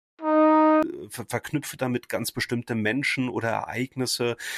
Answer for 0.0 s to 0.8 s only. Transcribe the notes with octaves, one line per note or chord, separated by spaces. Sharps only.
D#4